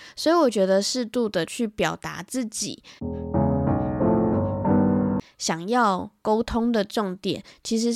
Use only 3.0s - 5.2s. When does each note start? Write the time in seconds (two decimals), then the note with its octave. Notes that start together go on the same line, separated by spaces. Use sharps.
3.01 E1
3.34 E2 C#3 E3 G#3
3.67 B1
3.99 A2 F3 A3 C4
4.32 G1
4.65 G2 D#3 G3 B3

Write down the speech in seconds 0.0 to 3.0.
所以我觉得适度的去表达自己